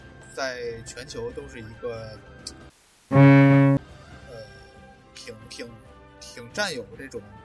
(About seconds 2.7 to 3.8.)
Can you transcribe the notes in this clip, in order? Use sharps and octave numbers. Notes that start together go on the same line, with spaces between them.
C#3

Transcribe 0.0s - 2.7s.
在全球都是一个